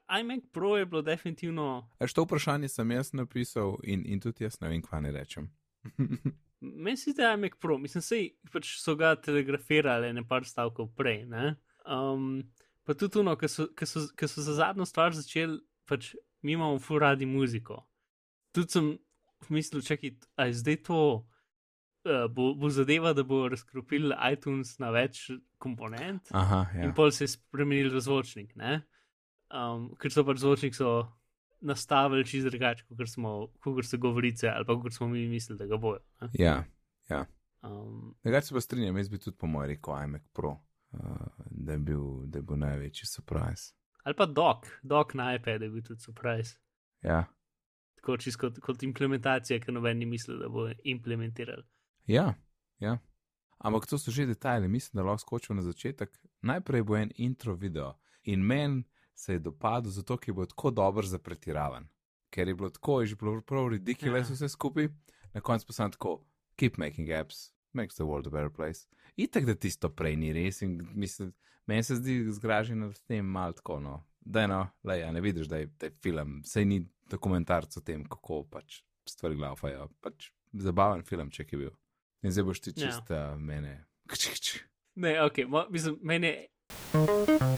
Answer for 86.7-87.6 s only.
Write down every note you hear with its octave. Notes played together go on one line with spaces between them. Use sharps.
D#3
G#3
D#4
C3